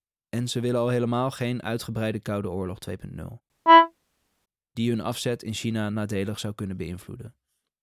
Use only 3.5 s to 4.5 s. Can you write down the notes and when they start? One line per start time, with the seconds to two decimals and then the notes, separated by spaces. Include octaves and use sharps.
3.68 E4